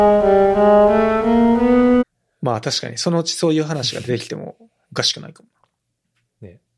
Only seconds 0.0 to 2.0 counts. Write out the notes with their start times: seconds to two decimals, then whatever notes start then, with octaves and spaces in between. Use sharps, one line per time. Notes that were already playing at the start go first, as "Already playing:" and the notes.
Already playing: G#3
0.24 G3
0.57 G#3
0.91 A3
1.25 A#3
1.58 B3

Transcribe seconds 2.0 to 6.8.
まあ確かに、そのうちそういう話が出てきてもおかしくないかも。